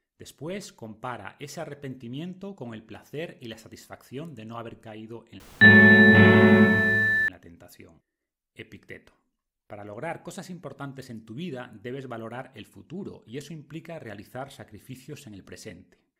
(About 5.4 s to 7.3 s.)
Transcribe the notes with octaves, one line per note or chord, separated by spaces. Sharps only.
G#2 F#3 A3 A6
G#2 F#3 A3